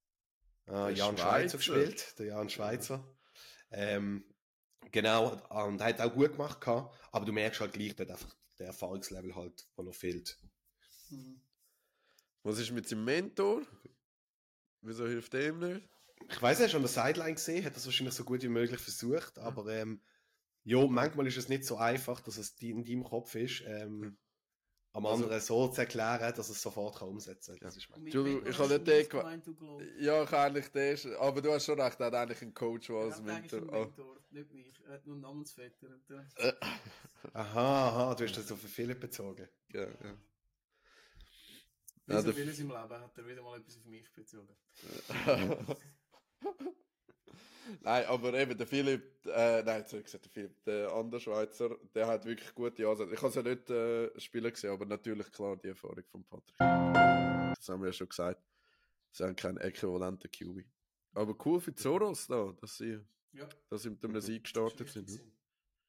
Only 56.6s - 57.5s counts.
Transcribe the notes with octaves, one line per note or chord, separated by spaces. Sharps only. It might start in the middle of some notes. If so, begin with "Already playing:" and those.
Already playing: F2 C3 F3 F5 F6
F5 F6